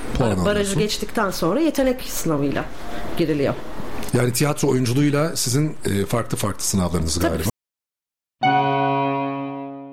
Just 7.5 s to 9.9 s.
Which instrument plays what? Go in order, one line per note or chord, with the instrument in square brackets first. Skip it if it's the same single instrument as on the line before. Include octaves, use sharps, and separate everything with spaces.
[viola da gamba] C#3 [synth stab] F#5